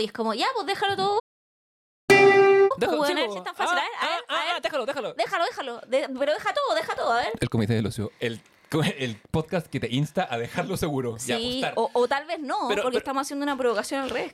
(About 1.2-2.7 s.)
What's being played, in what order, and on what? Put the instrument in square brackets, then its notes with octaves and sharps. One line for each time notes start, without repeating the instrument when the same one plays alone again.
[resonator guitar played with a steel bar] G4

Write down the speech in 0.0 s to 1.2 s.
Y es como, ya, pues déjalo todo.